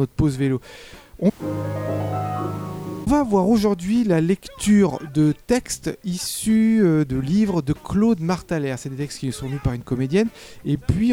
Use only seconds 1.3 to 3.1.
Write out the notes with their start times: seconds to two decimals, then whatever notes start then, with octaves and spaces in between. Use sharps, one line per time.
1.40 G#2 D#3 G#3 C5
1.52 C5
1.64 C#5
1.76 D#5
1.88 G#2 D#3 G#3 E5
2.00 F#5
2.13 E6
2.24 D#6
2.36 C3 D#3 F#3 C#6
2.85 C3 D#3 F#3